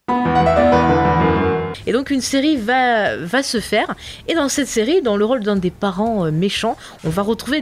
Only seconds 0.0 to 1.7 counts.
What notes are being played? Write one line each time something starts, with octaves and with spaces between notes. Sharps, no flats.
B3 B5
E2
F#5
E2
E5
B3 D5
E2 B4
D3 B4
E2
F#2
F#2